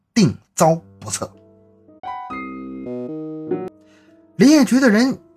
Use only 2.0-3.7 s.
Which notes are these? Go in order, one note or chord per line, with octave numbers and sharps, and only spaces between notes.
F#5 G5 B5
C2 D#6 C7
B2
D#3
A#2 F#3